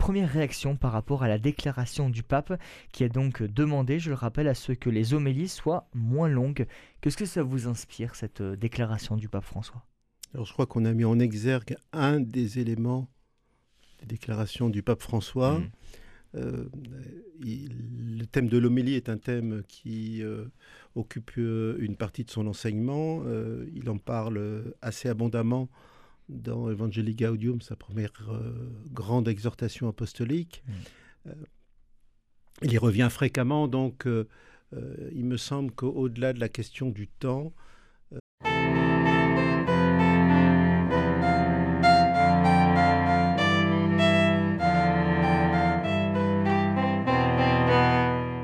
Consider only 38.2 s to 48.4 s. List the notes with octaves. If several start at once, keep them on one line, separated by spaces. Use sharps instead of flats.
D2 C3 E3 A4
A4
A4
C5
F2 C3 F3 B4
A4
D4
E2 C3 F3 B4
F5
F5
F2 D3 F3 F5
G5
F5
F5
G2 E3 D5
E5
E2 D3 F3 F5
G5
F5
G2 E3 E5
B4
G4
C4
E2 B2 C4
C4
B3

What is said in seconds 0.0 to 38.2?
première réaction par rapport à la déclaration du pape qui a donc demandé, je le rappelle, à ce que les homélies soient moins longues. Qu'est-ce que ça vous inspire cette déclaration du pape François? Alors je crois qu'on a mis en exergue un des éléments les déclarations du pape François. Mm. Euh, il- le thème de l'homélie est un thème qui euh, occupe euh, une partie de son enseignement. Il en parle assez abondamment dans Evangelii Gaudium, sa première grande exhortation apostolique. Mm. Euh, il y revient fréquemment, donc il me semble qu'au-delà de la question du temps,